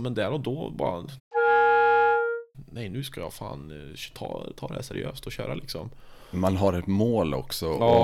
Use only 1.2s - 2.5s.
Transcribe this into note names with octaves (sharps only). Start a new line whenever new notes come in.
A#4 G#5